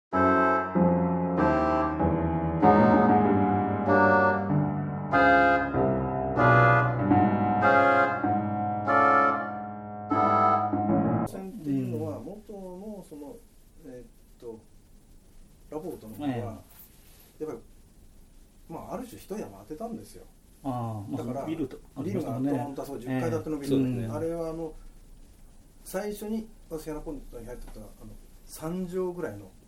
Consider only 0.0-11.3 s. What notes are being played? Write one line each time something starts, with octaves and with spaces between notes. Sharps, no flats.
F#2 F#3 E4 A4 C5
F2 F3
D#2 D#3 E4 G4 C5
E2 E3
G#2 F#3 G#3 B3 D#4
A#2 A#3
G#2 G#3
G#2 G#3
G2 G3
G2 F#3 G3 A#3 D4
D2 D3
C#2 C#3 F4 G#4 C5
C2 C3
B1 B2 D4 F4 G#4 B4
G2
G#2
G2
C#4 F4 G#4 C5
G#2
C#4 F4 A4 D5
G#2 G3 B3 E4 A4
G#2
A1 A2
A#2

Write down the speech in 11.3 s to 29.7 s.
路線っていうのはん。元のそのえーっとラポートの方は、ええやっぱりまあある種一山当てたんですよ。あだからビルとあビルがドーンとそう10階建てのビル、ね。あれはあの最初に私がラポートに入ってたあの 3畳ぐらいの